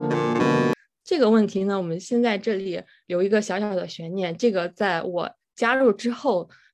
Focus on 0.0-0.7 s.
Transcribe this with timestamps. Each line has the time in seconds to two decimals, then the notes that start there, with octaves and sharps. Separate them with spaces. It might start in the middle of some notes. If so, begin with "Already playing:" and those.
Already playing: D3 F3 A#3
0.10 B2
0.14 A#2
0.35 A#2
0.39 B2 D3 F3 A#3